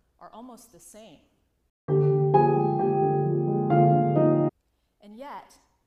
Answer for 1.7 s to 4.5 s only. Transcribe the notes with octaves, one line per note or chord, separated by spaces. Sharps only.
D3 G4 G5
D3
F3 G#4 G#5
G#3
D3 G4 G5
D3
F3
G#3
D3 F4 F5
D3
F3 D#4 D#5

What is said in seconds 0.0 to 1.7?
are almost the same.